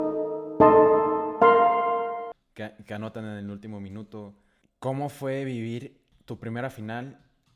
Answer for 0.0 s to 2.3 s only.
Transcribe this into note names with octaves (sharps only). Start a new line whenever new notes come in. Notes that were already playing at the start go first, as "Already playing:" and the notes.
Already playing: D#4 A4 D#5
D#4 A4 D#5 A5 C6
A#4 F5 C6